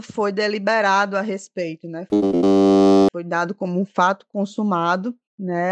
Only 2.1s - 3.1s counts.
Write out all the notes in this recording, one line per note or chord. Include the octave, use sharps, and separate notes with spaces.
G#2
G2
F2
G2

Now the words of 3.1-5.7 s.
Foi dado como um fato consumado, né?